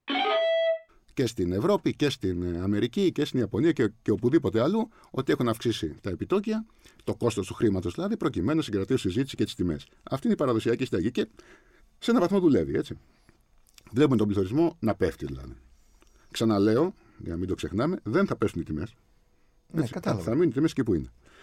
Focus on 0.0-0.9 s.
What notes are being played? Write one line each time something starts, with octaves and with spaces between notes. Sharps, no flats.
C#4
F#5
G5
G#4
E5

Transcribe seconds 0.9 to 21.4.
και στην Ευρώπη και στην ε, Αμερική και στην Ιαπωνία και, και οπουδήποτε αλλού, ότι έχουν αυξήσει τα επιτόκια, το κόστος του χρήματος δηλαδή, προκειμένου να συγκρατήσουν συζήτηση και τις τιμές. Αυτή είναι η παραδοσιακή συνταγή και σε έναν βαθμό δουλεύει, έτσι. Βλέπουμε τον πληθωρισμό να πέφτει δηλαδή. Ξαναλέω, για να μην το ξεχνάμε, δεν θα πέσουν οι τιμές. Ναι, κατάλαβα. θα μείνουν οι τιμές εκεί που είναι.